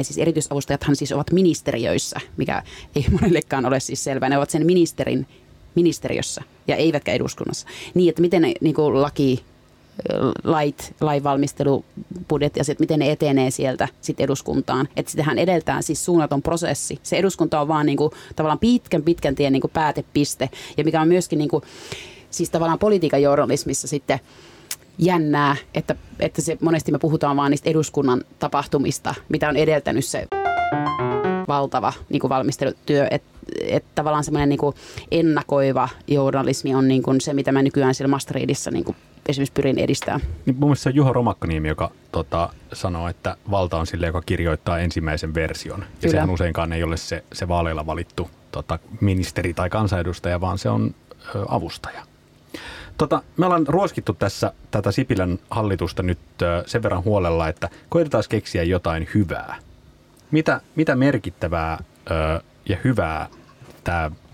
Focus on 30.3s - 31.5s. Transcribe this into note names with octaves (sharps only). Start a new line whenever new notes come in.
G4
F5
F5
D3
C6
B2
G#4
F#3